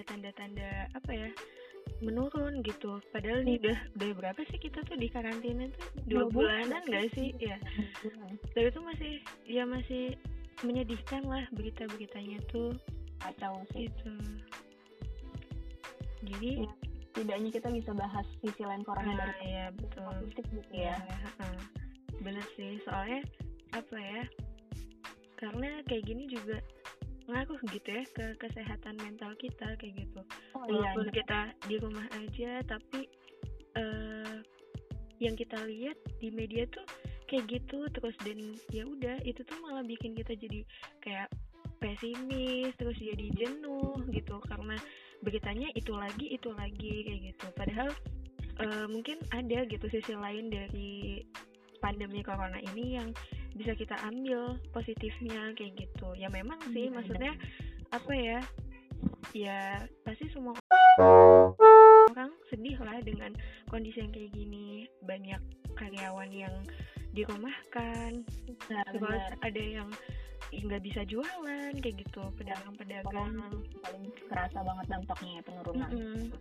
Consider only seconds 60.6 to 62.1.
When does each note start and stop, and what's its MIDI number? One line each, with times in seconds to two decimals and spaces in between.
60.71 60.90 78
60.98 61.41 42
61.60 62.03 69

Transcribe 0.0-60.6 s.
tanda-tanda apa ya menurun gitu. Padahal nih udah udah berapa sih kita tuh di karantina tuh? Dua Dua bulan. bulanan nggak sih? Ya tapi itu masih ya masih menyedihkan lah berita-beritanya tuh kacau sih? Gitu. Jadi Iya. tidaknya kita bisa bahas sisi lain corona ah, dari ya betul. positif gitu ya. ya bener sih. Soalnya apa ya karena kayak gini juga ngaruh gitu ya ke kesehatan mental kita kayak gitu. Oh iya walaupun iya. kita di rumah aja tapi eh yang kita lihat di media tuh kayak gitu terus dan ya udah itu tuh malah bikin kita jadi kayak pesimis terus jadi jenuh gitu. Karena beritanya itu lagi itu lagi kayak gitu. Padahal eh, mungkin ada gitu sisi lain dari pandemi corona ini yang bisa kita ambil positifnya kayak gitu. Ya memang sih Iya, maksudnya apa ya? Ya pasti semua